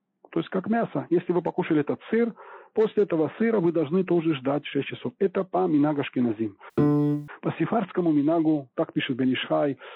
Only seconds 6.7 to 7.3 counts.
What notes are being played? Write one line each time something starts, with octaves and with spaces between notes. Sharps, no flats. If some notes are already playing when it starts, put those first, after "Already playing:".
D3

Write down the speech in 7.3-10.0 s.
По сифарскому Минагу, так пишет Бенишхай,